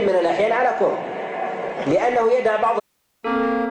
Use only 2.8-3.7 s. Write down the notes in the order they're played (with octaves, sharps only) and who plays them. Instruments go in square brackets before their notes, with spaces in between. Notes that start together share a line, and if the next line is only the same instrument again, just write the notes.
[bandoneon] A#3 [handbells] C4 A4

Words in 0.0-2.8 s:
من الأحيان على كره لأنه يدع بعض